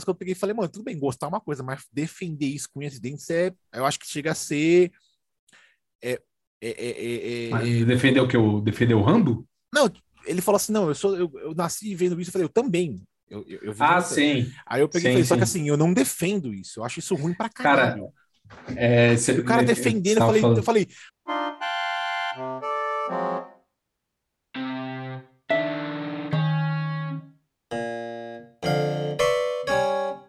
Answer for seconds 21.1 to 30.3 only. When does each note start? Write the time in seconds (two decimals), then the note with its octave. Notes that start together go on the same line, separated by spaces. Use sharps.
21.28 D4 D#4 F4 C6
21.61 F5 G5 A5 C6 F#6
22.35 C3
22.62 A4 D5
23.08 F3 F#3 G#3 C4
24.56 C3
25.50 D#3 D4 E5
26.33 D#3 C#4
27.72 A#2
28.63 F2 D3 F5
29.19 B4 D5 E5 C6 C#6
29.67 G3 C#4 C#5